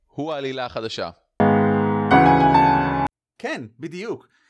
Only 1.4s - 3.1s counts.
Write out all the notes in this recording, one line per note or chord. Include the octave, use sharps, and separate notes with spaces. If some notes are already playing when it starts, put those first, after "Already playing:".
Already playing: G#2 D#3 G#3 B3 F5
D2 C#3 E3 F#5
G#5
G#5
A5